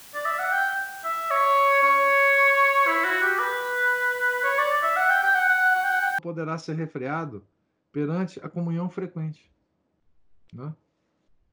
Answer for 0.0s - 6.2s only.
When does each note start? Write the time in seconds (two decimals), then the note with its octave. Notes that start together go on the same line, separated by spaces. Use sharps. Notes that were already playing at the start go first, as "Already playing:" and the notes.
0.15 D5
0.25 E5
0.39 F#5
0.52 G5
1.05 E5
1.30 C#5
1.83 C#5
2.87 E4
3.05 F#4
3.22 G4
3.39 B4
4.44 C#5
4.58 D5
4.83 E5
4.97 F#5
5.09 G5
5.23 G5
5.35 F#5
5.49 F#5
5.75 F#5
5.84 G5
5.92 F#5
6.01 G5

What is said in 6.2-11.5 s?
poderá ser refreado perante a comunhão frequente. Né?